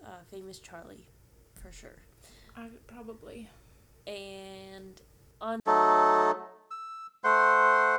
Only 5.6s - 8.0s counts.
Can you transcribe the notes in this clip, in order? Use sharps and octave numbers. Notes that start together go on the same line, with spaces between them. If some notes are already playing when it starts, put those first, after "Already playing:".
F#3 A3 D#4 A4
E6
A3 C5 F#5 C6